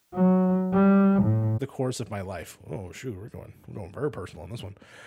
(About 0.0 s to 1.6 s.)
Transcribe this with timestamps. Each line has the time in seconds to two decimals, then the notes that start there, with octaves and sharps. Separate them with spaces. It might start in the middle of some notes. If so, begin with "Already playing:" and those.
0.14 F#3
0.74 G3
1.23 A2